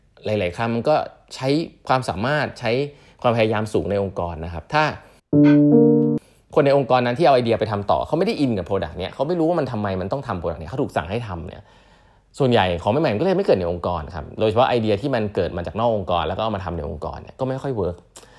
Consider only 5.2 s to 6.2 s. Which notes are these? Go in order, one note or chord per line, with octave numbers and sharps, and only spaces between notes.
D3
A#3